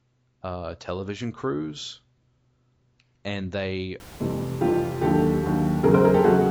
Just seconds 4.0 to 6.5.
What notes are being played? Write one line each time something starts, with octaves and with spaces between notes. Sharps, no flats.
F2 C3 E3 G3
F2 C3 E3 G3 F4 G4
D#2 D3 F#3 G4 A4
D#2 D3 F#3
E2 C#3 F#3 G#4 A#4
A#4 C5
G#4 A#4
G4 A4
E2 C#3 F#3 F#4 G#4